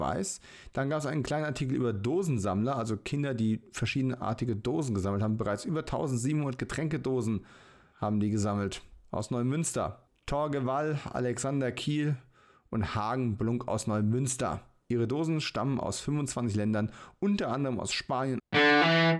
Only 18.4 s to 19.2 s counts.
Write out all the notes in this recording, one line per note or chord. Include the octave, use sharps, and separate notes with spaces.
D3
E3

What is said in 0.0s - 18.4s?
weiß. Dann gab es einen kleinen Artikel über Dosensammler, also Kinder, die verschiedenartige Dosen gesammelt haben. Bereits über 1700 Getränkedosen haben die gesammelt aus Neumünster. Torge Wall, Alexander Kiel und Hagen Blunk aus Neumünster. Ihre Dosen stammen aus 25 Ländern, unter anderem aus Spanien